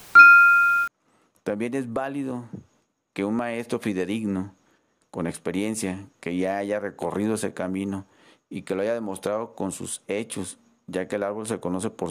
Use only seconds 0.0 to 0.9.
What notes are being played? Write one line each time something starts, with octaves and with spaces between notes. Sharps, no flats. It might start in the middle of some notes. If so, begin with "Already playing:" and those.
F6 D#7